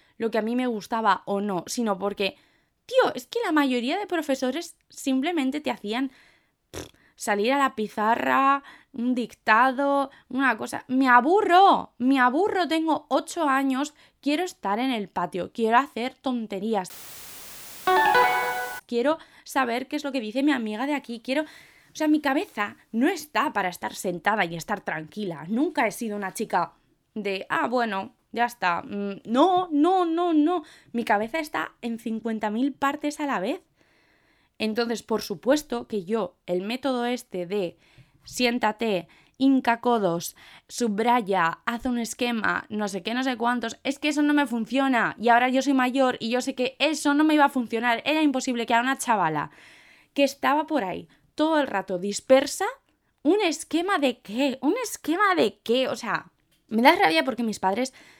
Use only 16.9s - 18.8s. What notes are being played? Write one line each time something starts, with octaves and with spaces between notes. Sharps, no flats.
F#4
A5
G#5
B4
F#5